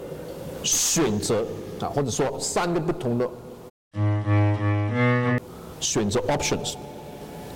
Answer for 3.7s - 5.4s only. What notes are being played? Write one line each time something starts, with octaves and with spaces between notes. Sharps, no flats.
G#2
G#2
G#2
B2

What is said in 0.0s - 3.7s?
选择啊，或者说三个不同的